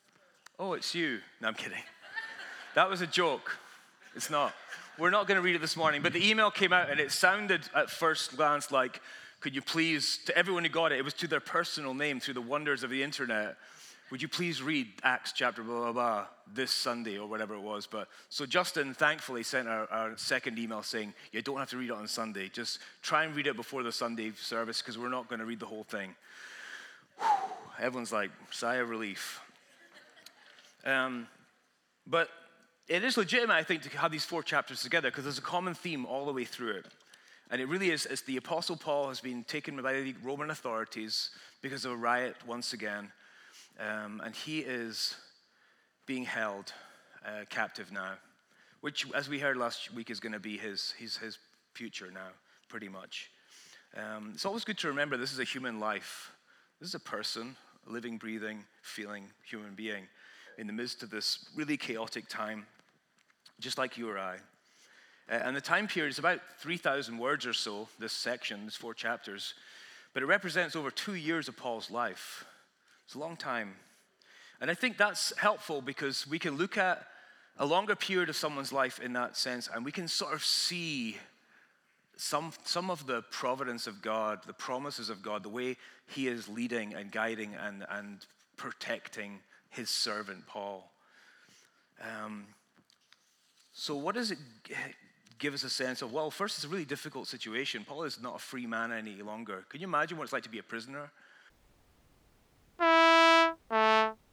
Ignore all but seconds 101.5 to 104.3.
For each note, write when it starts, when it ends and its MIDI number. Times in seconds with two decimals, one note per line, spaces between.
102.81 103.49 64
103.72 104.08 57